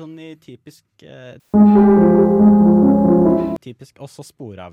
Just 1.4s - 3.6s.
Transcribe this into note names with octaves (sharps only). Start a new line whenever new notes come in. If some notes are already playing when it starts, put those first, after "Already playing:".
G#3
G4
F3
G4
G#3
F3
C#4
F3
E4